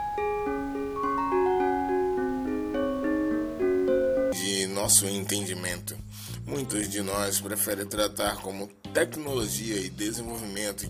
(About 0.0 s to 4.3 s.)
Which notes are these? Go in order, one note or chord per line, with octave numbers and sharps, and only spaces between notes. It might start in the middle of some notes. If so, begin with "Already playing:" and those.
Already playing: G#5
G#4
C#4
G#4
C#6
C#4 C6
A#5
F#4 G#5
F#5
C#4 G#5
F#4
C4
D#4 G#4
C4 C#5
D#4 G#4
A#3
C#4 F#4
A#3 C5
C#4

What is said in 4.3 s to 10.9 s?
de nosso entendimento. Muitos de nós preferem tratar como tecnologia e desenvolvimento